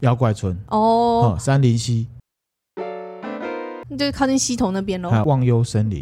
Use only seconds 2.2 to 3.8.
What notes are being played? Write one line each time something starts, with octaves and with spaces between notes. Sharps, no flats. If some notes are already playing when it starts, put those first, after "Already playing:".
F#3 A4 D5 F5
A3 B3 C4 D4
B3 D#4 F4 A#4 C5